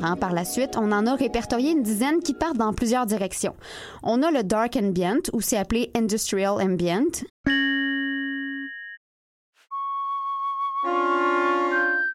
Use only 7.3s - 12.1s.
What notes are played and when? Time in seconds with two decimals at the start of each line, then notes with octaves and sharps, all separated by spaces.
7.47 C#4 G#6 A#6 F#7
9.71 C#6
10.84 C#4 D4 F4
11.71 G6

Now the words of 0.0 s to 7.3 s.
hein. Par la suite, on en a répertorié une dizaine qui partent dans plusieurs directions. On a le dark ambient, ou c'est appelé industrial ambient.